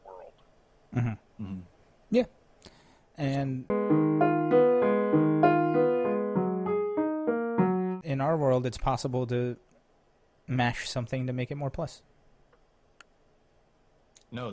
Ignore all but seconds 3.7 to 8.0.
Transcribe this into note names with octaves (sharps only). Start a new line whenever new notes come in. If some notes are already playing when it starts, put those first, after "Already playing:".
Already playing: G#3 B3
D#3
F4
B3
G#3
D#3
F4
B3
G#3
F#3
G#4
D#4
A#3
F#3